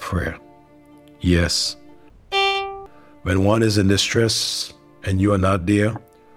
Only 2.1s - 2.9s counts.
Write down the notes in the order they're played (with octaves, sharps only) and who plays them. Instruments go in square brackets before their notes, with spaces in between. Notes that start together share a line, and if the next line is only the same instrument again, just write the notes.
[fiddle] G4